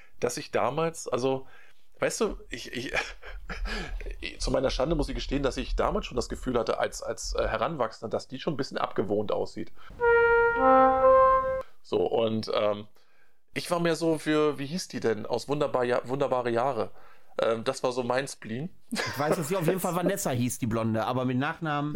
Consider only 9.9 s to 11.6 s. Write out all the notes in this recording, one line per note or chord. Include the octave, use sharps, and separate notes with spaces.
A#4
C4
C5